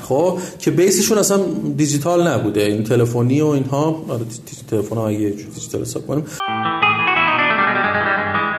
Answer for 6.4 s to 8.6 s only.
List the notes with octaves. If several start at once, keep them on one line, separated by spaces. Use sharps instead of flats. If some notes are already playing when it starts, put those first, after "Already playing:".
Already playing: G4
A2
E3
A2 G#4
E3
F#4
E2 E4
D#4
B2
D4
E2 A3
G3
B2 G#3
G3
G2 G#3
G#3
E3
G3
G2 G#3
E3 G#3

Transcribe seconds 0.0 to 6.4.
خب؟ که بیسشون اصلا دیجیتال نبوده. این تلفنی و اینها آره تلفن ها دیجیتال حساب کنیم.